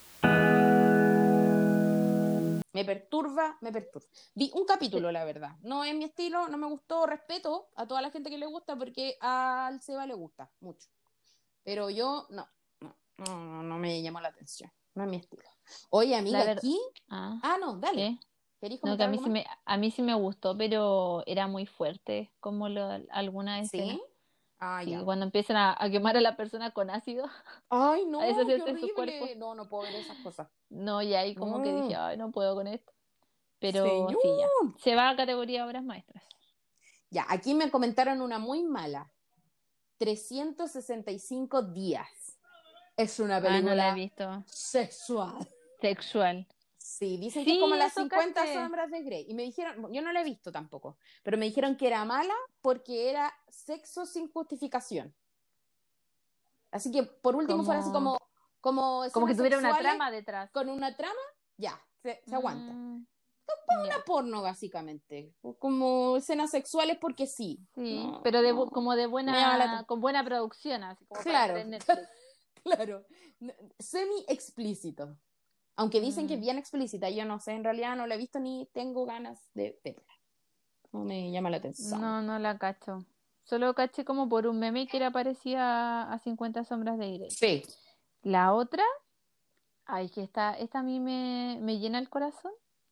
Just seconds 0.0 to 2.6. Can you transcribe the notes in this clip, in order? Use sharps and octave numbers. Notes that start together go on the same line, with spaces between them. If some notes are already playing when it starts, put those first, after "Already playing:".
E3 G#3 B3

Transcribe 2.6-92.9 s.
Me perturba, me perturba. Vi un capítulo, la verdad. No es mi estilo, no me gustó. Respeto a toda la gente que le gusta porque al Seba le gusta mucho. Pero yo, no, no, no, no, me llamó la atención. No es mi estilo. Oye, amiga, ver- aquí. Ah, Ah, no, dale. ¿qué? ¿Querís No, que a mí sí me, a mí sí me gustó, pero era muy fuerte como lo, alguna escena. ¿Sí? Ah, ya. cuando empiezan a, a quemar a la persona con ácido. Ay, no, a qué su cuerpo. No, no puedo ver esas cosas. No, y ahí como que dije, ay, no puedo con esto. Pero Señor. sí, ya. Se va a categoría obras maestras. Ya, aquí me comentaron una muy mala. 365 días. Es una Ah, no la he película visto. sexual. Sexual. Sí, dicen Sí, que es como las eso 50 caché. sombras de Grey. Y me dijeron, yo no la he visto tampoco, pero me dijeron que era mala porque era sexo sin justificación. Así que por último Como- fuera así como como, Como que tuviera una trama detrás. con una trama, ya, se, se aguanta. Mm, Una ya, porno básicamente, como escenas sexuales porque sí. sí, No, pero de, bu- no. como de la buena, con buena producción, así como para Claro. Netflix. Claro, semi explícito. Aunque dicen que es Mm. bien explícita, yo no sé, en realidad no la he visto ni tengo ganas de verla. No me llama la atención. No, no la cacho. Solo caché como por un meme que era parecida a 50 sombras de Grey. Sí. La otra, ay, que esta, esta a mí me, me llena el corazón.